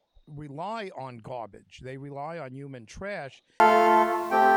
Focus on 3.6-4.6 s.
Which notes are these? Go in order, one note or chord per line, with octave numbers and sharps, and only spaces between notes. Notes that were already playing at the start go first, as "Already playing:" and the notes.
Already playing: A3 F4 A4 F5
A3 C4 G4 G5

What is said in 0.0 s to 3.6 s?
rely on garbage. They rely on human trash